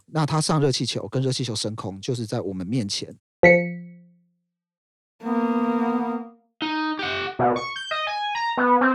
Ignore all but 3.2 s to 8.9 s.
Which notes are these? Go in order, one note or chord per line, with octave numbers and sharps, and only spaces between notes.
F3 B6 C#7
A#3 B3
D#4
G4 F#5
B2
C#6
G6
D#5
G#5
A#5
B3
C4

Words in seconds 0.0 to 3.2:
那他上热气球跟热气球升空，就是在我们面前。